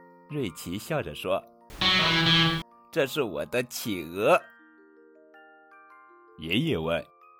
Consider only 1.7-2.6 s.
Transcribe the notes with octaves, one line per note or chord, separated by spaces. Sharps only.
F#3
D#3
E3
E3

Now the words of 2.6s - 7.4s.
：“这是我的企鹅。”爷爷问